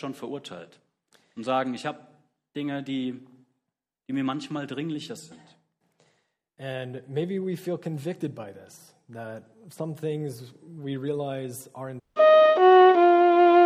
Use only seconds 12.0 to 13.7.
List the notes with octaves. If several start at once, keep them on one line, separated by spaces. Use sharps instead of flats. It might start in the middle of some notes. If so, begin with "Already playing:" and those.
D#5
F#4
F4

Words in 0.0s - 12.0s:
schon verurteilt und sagen, ich habe Dinge, die, die mir manchmal dringlicher sind. And maybe we feel convicted by this, that some things we realize are in